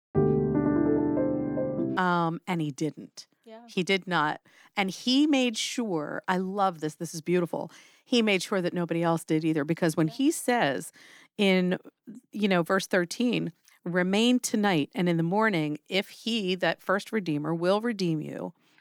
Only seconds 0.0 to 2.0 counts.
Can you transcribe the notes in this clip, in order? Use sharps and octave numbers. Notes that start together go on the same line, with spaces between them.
E1 D2 D3 A3 G4
D4
D4
E4
A4
A4
C5
C5
C3 G3 E4